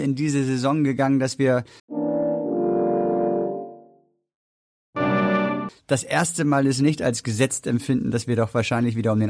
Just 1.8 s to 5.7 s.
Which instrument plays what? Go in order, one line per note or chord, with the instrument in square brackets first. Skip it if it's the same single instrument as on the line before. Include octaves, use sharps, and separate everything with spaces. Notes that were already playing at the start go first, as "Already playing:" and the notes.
[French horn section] E3 A#3 B3 C#4 D4
F2 D3 G3 A#3 C#4 F4
[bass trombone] F#2 [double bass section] C3 G3 A#3 [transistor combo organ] D4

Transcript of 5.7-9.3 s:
das erste Mal es nicht als gesetzt empfinden, dass wir doch wahrscheinlich wieder um den